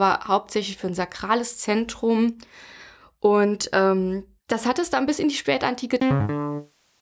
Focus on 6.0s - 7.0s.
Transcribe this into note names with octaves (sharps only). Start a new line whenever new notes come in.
C4
C#3
G#2
D3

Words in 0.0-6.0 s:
war hauptsächlich für ein sakrales Zentrum. Und ähm, das hat es dann bis in die Spätantike